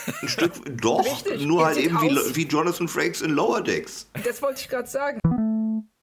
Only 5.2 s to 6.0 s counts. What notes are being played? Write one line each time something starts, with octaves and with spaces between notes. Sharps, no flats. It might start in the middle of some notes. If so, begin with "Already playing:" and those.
E3
B3
A3